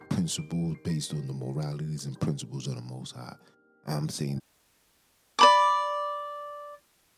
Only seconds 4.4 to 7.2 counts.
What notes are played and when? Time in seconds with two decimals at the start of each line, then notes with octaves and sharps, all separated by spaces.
5.39 D5 B5 D6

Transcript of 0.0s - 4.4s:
principles based on the moralities and principles of the Most High. I'm saying